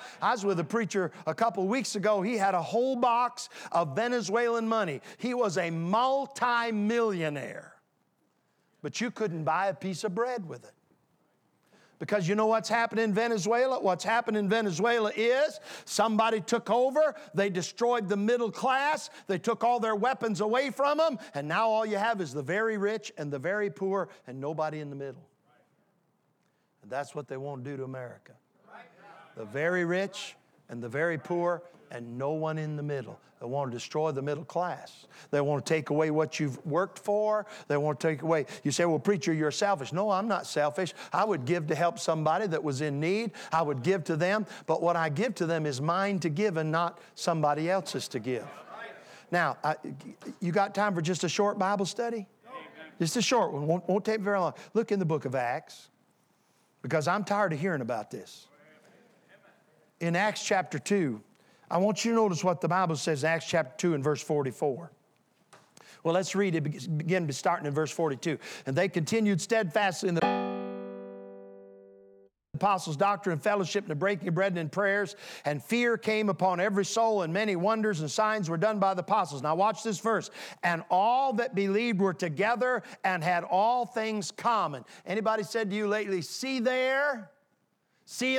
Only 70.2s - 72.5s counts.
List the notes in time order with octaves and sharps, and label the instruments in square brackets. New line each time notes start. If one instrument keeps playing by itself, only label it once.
[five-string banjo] G3 B3 G#5